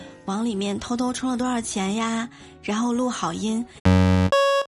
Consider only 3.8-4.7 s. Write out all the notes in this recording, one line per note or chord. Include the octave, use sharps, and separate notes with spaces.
F#2
C#5